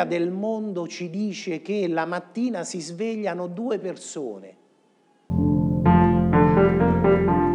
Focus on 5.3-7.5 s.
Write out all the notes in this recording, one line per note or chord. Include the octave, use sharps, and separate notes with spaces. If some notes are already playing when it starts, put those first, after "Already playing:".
Already playing: F1 F2
D3
F1 F3
D3 F3
G3
F2 A#3
G3
F3 D4